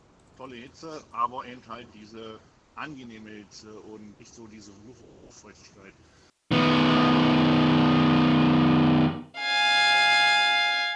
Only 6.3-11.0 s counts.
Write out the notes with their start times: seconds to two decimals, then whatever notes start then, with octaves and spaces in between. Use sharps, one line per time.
6.51 D#3 B3
9.41 F5 G#5